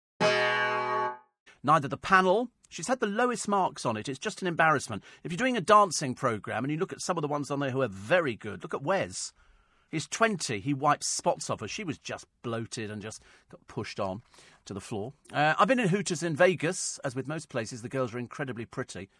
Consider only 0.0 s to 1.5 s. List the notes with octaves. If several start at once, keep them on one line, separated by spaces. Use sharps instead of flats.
B2 G#3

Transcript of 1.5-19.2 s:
Neither the panel She's had the lowest marks on it. It's just an embarrassment. If you're doing a dancing programme and you look at some of the ones on there who are very good, look at Wes. He's 20. He wipes spots off her. She was just bloated and just got pushed on to the floor. Uh, I've been in Hooters in Vegas. As with most places, the girls are incredibly pretty.